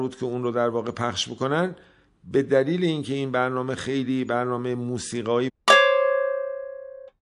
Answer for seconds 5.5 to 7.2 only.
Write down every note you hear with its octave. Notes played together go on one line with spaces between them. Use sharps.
C5 C#5 D6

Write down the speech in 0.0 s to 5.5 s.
بود که اون رو در واقع پخش بکنن به دلیل اینکه این برنامه خیلی برنامه موسیقایی